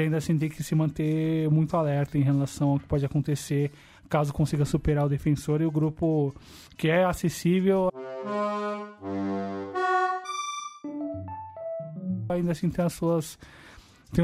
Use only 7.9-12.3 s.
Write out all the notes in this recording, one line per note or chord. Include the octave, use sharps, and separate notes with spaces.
C3
G#3
G2
F#4
D6
D4
E5
F#2
A5
E5
D#3
F#3
A2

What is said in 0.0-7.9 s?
ainda assim tem que se manter muito alerta em relação ao que pode acontecer caso consiga superar o defensor e o grupo que é acessível